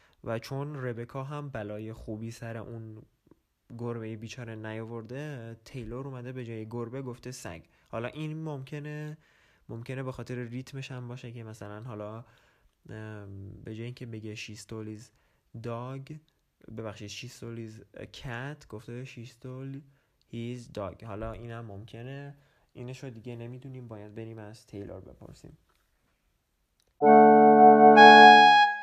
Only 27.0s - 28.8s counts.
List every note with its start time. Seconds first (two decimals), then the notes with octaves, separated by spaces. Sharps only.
27.02 D3 A3 F#5
27.97 G#5